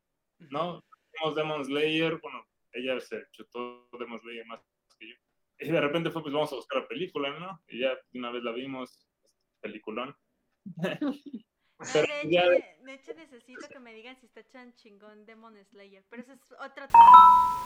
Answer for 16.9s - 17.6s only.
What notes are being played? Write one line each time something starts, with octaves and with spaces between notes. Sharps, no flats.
A#5
C#6
B5
E6